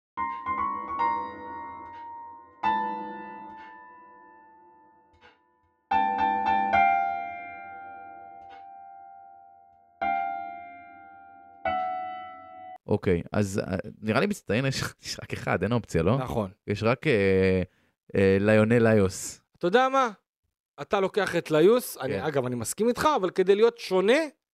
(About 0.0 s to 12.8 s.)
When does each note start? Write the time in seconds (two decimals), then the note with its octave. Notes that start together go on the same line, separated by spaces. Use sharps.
0.17 A#5 C6
0.46 C6
0.58 B5 C#6
0.88 C#6
0.99 A#5 C6
2.63 A5 B5
5.91 G5 A5
6.18 G5 A5
6.46 G5 A5
6.73 F5 G5
10.01 F5 G5
11.65 E5 F#5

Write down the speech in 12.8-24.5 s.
אוקיי, אז אה, נראה לי מצטיין יש רק אחד, אין אופציה, לא? נכון. יש רק אה, אה, ליונל ליוס. אתה יודע מה? אתה לוקח את ליוס, כן. אגב, אני מסכים איתך, אבל כדי להיות שונה,